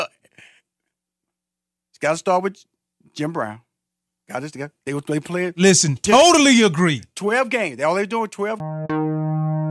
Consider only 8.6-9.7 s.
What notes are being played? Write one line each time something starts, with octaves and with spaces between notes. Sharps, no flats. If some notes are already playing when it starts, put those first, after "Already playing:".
Already playing: D#3
D#3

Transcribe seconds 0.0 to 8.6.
know. It's got to start with Jim Brown. Got this together. They they playing Listen, totally agree. twelve games. They all they doing twelve